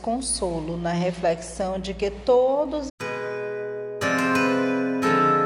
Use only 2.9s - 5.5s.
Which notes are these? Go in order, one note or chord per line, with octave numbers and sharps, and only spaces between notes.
B2 G#3 B4
C3 F3 G#3 D5
C5
B4
D3 F3 G#3 A4